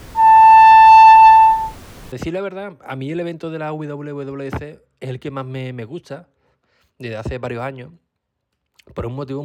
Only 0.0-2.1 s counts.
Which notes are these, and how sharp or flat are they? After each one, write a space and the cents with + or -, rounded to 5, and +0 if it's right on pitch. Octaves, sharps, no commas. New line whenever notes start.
A5 +10